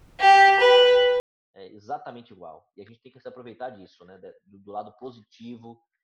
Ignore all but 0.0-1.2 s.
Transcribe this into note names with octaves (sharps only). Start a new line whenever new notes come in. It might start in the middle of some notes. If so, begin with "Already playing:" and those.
G4
B4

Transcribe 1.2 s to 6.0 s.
É exatamente igual. E a gente tem que se aproveitar disso, né? do, do lado positivo